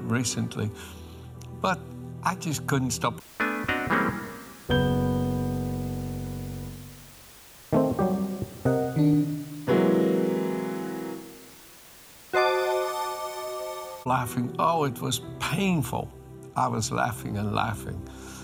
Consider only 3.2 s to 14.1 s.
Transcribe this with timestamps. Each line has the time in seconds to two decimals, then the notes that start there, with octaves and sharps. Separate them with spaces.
3.40 A3 B3 D4 G#5
3.68 C4 D4 F#4 D#5 F#5 A#5
3.90 E3 G3 G#3 A#3 C4 C#4
4.69 F#1 B3 G6 G7
7.73 D#3 A3 C4
7.99 F#3 G3 G4
8.65 C3 A#4 D#5 F#5
8.96 D#3 D4
9.67 C3 E3 F#3 G#3 A#3 E4
12.33 F#4 C5 D#5 A5 D6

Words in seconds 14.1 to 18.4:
laughing. Oh, it was painful. I was laughing and laughing.